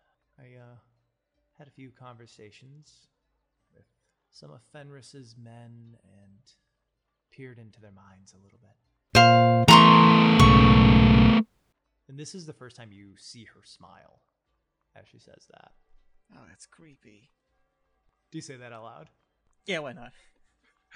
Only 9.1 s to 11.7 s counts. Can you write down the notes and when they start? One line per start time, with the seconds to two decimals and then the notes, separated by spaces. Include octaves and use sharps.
9.15 A#2 C5 F5
9.68 E3 A3 B3 A#5 C6 C#6
10.39 B1 G#2 C#3 C#6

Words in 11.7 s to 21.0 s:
And this is the first time you see her smile as she says that. Oh, that's creepy. Do you say that out loud? Yeah, why not?